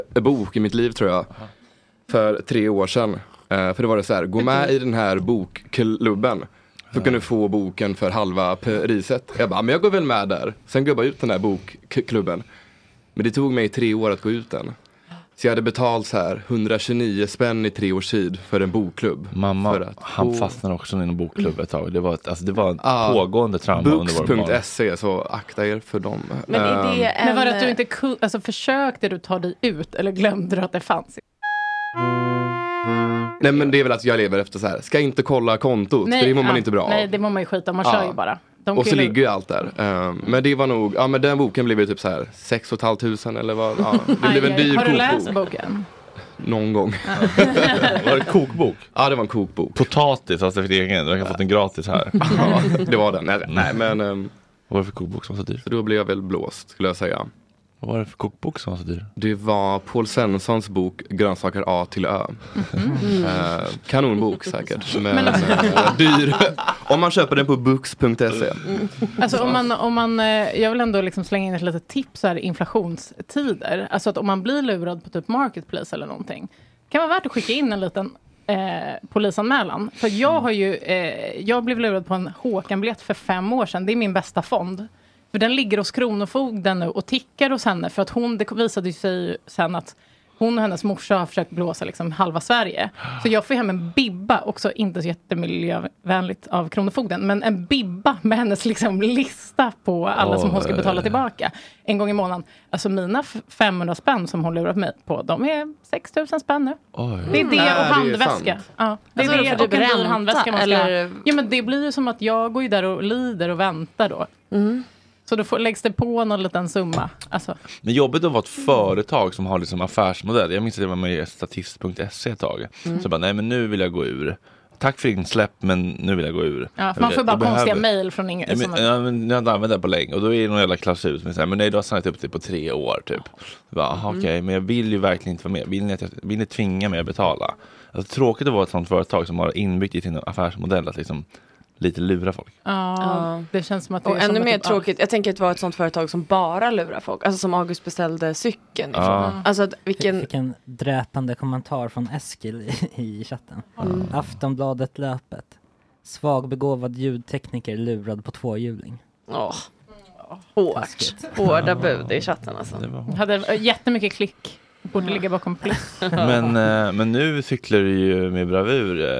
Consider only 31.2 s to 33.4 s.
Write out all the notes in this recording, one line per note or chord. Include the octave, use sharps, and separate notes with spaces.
G#5
B2 F4
A#2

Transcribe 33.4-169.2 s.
Nej men det är väl att jag lever efter så här, ska inte kolla kontot, för det mår man ja, inte bra Nej, av. det mår man ju skita om. Man Ja. kör ju bara. De Och så ligger ju allt där. Ehm, men det var nog, ja men den boken blev ju typ så här 6 500 eller vad, ja, det blev en dyr Har du läst kokbok. boken? Någon gång. Var det kokbok? Ja det var en kokbok. Potatis, alltså för egen. Du har fått den gratis här. Ja, det var den. Nej, nej men um, Vad var det för kokbok som var så dyr? så då blev jag väl blåst skulle jag säga. Vad var det för kokbok som var så dyr? Det var Paul Svenssons bok Grönsaker A till Ö. Mm. Eh, kanonbok säkert. Men, eh, dyr. Om man köper den på books.se. Alltså om man, om man, eh, jag vill ändå liksom slänga in ett litet tips här, inflationstider. Alltså att om man blir lurad på typ Marketplace eller någonting. Kan vara värt att skicka in en liten eh, polisanmälan. För jag har ju, eh, jag blev lurad på en Håkan-biljett för fem år sedan. Det är min bästa fond. För den ligger hos Kronofogden nu och tickar hos henne. För att hon, det visade sig sen att hon och hennes morsa har försökt blåsa liksom halva Sverige. Så jag får hem en bibba, också inte så jättemiljövänligt av Kronofogden, men en bibba med hennes liksom lista på alla som hon ska betala tillbaka en gång i månaden. Alltså mina f- 500 spänn som hon lurat mig på, de är 6000 spänn nu. Oj. Det är det Nej, det är och handväska. sant. Ja, det är Alltså, det och en dyr handväska man ska eller- ha. Ja, men det blir ju som att jag går ju där och lider och väntar då. Så då får, läggs det på någon liten summa. Alltså, Men jobbigt att vara ett företag som har liksom affärsmodell. Jag minns att jag var med i statist.se ett tag. Mm. Så jag bara, nej men nu vill jag gå ur. Tack för insläpp men nu vill jag gå ur. ja, man får Jag bara konstiga mejl från ingen. Ja, men, ja, men jag har inte använt det på länge och då är det någon jävla klausul som såhär, men nej du har signat upp det på tre år typ. Bara, aha, okej, men jag vill ju verkligen inte vara med. Vill ni, att jag, vill ni tvinga mig att betala? Alltså, tråkigt att vara ett sånt företag som har inbyggt i sin affärsmodell att liksom lite lura folk. Ja, det känns som att det Och är ännu mer typ- tråkigt, jag tänker att vara ett sånt företag som bara lurar folk. Alltså som August beställde cykeln ifrån. Ja. Alltså att vilken... fick en dräpande kommentar från Eskil i, i chatten. Aftonbladet löpet. Svagbegåvad ljudtekniker lurad på tvåhjuling. Åh. Hårt. Hårda bud i chatten alltså. Det var... Hade jättemycket klick. Borde ligga bakom plus. men, eh, men nu cyklar du ju med bravur